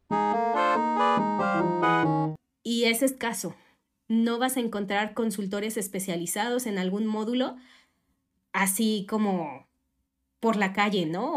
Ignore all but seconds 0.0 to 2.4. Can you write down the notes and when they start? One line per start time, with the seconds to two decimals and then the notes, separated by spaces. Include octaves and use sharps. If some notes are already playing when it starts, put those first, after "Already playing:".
0.11 G#3 D#4 G#4
0.32 A3 A#3
0.53 D4 F4 A4 C5
0.75 A#3 D#4
0.96 G#4 B4 D5
1.17 G#3 D#4
1.38 G3 G4 C5 F5
1.54 E3
1.60 F3 D#4
1.82 E3 G#4 B4 D#5 F#5
2.03 D#3 C#4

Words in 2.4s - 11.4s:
y es escaso. No vas a encontrar consultores especializados en algún módulo así como por la calle, ¿no?